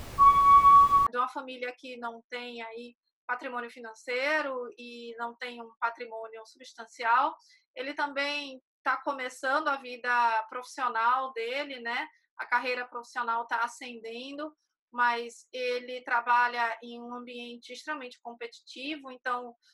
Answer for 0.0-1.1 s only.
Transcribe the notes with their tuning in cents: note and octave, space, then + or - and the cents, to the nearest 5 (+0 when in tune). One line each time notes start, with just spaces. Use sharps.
C#6 +25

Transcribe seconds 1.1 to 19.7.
de uma família que não tem aí patrimônio financeiro e não tem um patrimônio substancial. Ele também está começando a vida profissional dele, né? A carreira profissional está ascendendo, mas ele trabalha em um ambiente extremamente competitivo, então